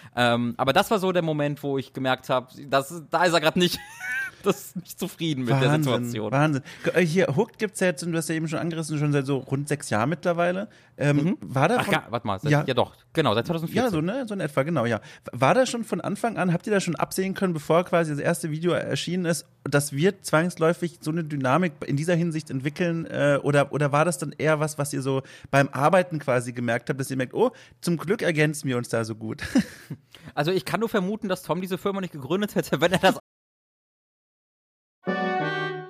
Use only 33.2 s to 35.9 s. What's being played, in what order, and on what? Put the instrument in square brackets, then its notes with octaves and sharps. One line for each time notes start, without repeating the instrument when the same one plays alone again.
[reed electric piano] F#3 G#3 B3 [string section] F#4 [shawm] D5
[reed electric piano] D#3 D4 [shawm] G4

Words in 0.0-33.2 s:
Ähm, aber das war so der Moment, wo ich gemerkt habe, da ist er gerade nicht. das ist nicht zufrieden mit Wahnsinn, der Situation. Wahnsinn. Äh, hier, Hooked gibt's ja jetzt, du hast ja eben schon angerissen, schon seit so rund sechs Jahren mittlerweile. Ähm, mhm. War da Ach, ja, warte mal, seit, ja. ja doch, genau, seit 2014. Ja, so, ne, so in etwa, genau, ja. War da schon von Anfang an, habt ihr da schon absehen können, bevor quasi das erste Video erschienen ist, das wird zwangsläufig so eine Dynamik in dieser Hinsicht entwickeln äh, oder, oder war das dann eher was, was ihr so beim Arbeiten quasi gemerkt habt, dass ihr merkt, oh, zum Glück ergänzen wir uns da so gut? Also ich kann nur vermuten, dass Tom diese Firma nicht gegründet hätte, wenn er das